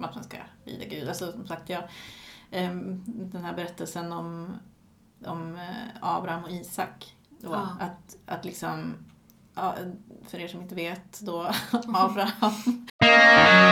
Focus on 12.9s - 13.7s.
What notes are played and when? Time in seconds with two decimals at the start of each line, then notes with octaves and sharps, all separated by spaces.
13.02 A#3 C#4 A#4 D#5
13.37 D#3
13.45 F#3